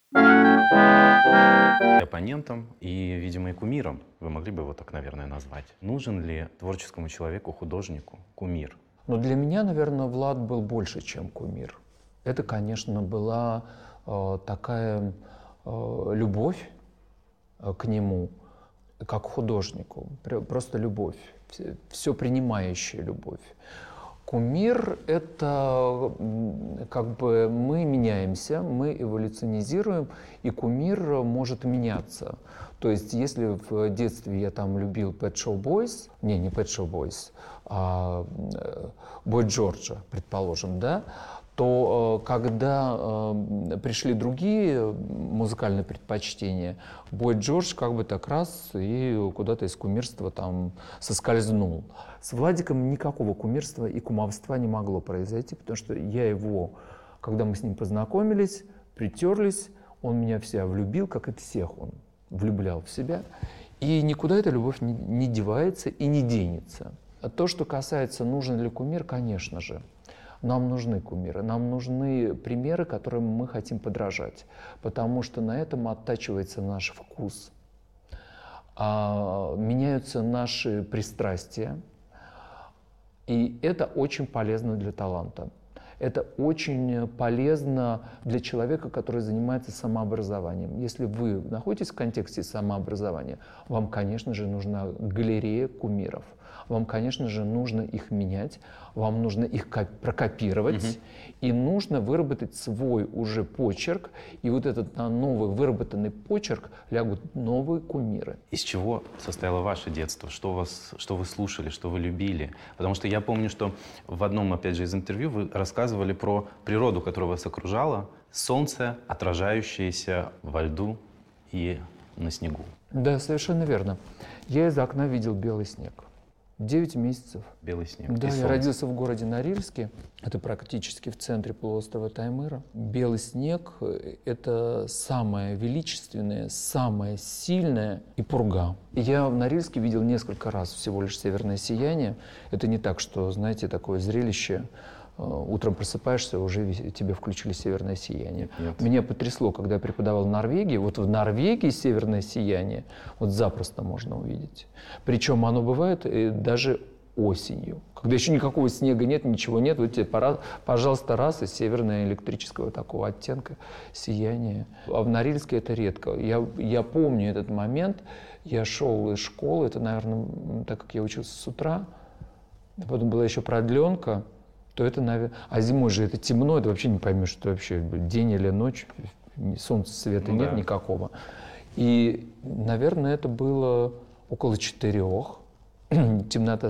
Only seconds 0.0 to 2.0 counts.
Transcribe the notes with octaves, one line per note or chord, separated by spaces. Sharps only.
A2 F#3 A3 C#4 F5
F#5
G5
G5
C#3 E3 G#3 B3
C3 E3 G3 A#3
A#2 G3 A#3 G5